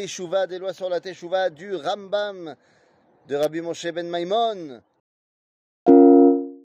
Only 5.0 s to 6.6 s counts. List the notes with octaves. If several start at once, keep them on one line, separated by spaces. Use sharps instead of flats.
C#4 F4 A#4 F5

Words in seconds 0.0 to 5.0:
Teshuva, des lois sur la Teshuva du Rambam de Rabbi Moshe ben Maimon.